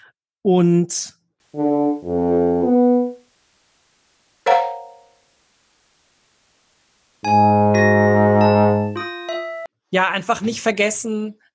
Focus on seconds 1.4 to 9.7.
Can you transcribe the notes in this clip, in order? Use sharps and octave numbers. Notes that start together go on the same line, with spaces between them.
D3
F2
B3
A#4 C5 C#5 F5 F#5 A#5
G#2 G#5
F#4 A#6
A5
F4 D#6
E5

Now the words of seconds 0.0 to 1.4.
Und